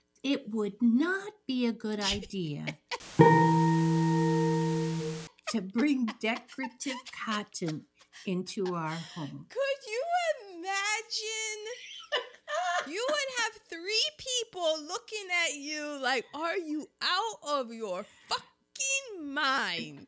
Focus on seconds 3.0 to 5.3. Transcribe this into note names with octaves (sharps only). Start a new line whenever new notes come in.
E3 A#4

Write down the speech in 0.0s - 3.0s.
it would not be a good idea